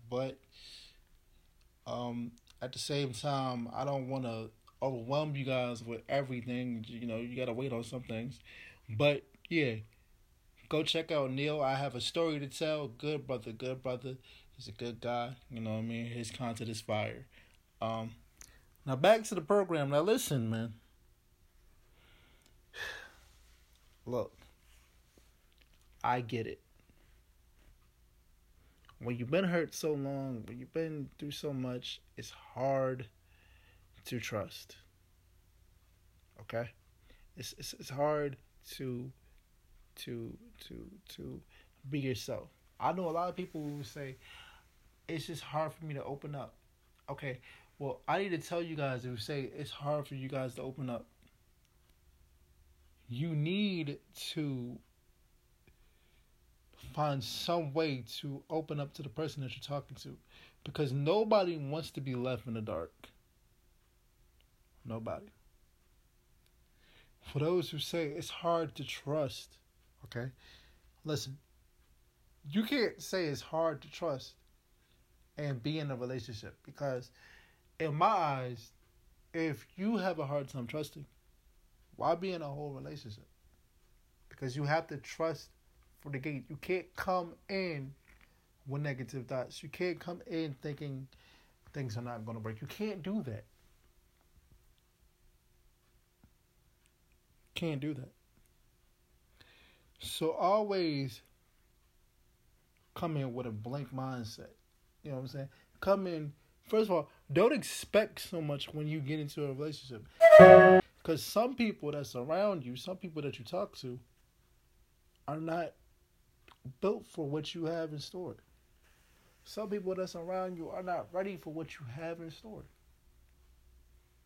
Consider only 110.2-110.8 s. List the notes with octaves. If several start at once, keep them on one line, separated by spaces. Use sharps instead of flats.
E5
D#5
F#3 F#4 C#5